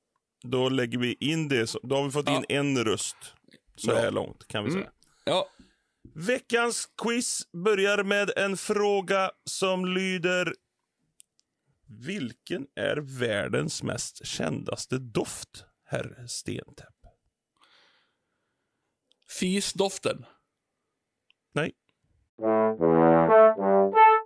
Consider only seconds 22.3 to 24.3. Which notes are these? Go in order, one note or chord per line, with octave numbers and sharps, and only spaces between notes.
A2
E2
A3
G2
A4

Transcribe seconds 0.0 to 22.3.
då lägger vi in det. Då har vi fått Ja. in en röst så Bra. här långt kan vi Mm. säga. Ja, Veckans quiz börjar med en fråga som lyder. Vilken är världens mest kändaste doft, herr Stentäpp? fisdoften. Nej.